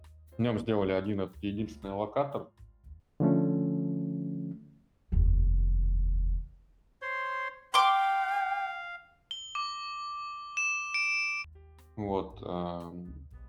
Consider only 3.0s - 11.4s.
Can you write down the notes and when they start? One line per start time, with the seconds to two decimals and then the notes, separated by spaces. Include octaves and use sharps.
3.20 D3 F3 A3 C#4
5.12 F1 D#2
7.02 C5 C#5 C6
7.74 F5 G5 C6 D6
9.31 G7
9.55 D6
10.57 E7
10.94 D7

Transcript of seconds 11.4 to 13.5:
Вот, э,